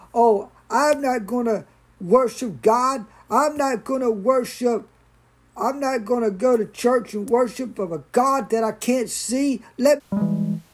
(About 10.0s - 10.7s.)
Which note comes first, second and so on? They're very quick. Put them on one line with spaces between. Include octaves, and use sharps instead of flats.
G3 G#3 E3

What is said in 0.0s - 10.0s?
Oh, I'm not going to worship God. I'm not going to worship I'm not going to go to church and worship of a God that I can't see. Let